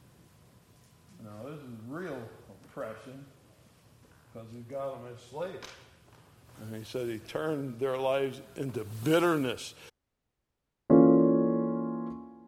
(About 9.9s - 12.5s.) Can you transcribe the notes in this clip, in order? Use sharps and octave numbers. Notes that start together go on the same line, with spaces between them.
E3 A#3 C#4 F4 A4 D5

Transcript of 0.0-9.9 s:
Now, this is real oppression because he got them as slaves. And he said he turned their lives into bitterness.